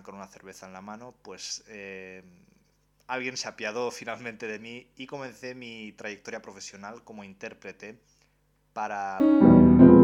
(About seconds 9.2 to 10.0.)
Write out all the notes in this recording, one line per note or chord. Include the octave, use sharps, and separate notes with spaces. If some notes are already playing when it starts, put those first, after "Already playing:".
Already playing: C#4 D#4
E2 B2 G3
A#2 F3 G#3 B3 C4